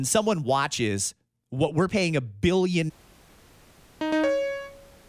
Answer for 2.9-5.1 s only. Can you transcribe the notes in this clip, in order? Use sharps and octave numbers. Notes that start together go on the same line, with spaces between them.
D#4
D#4
C#5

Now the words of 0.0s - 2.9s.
someone watches what we're paying a billion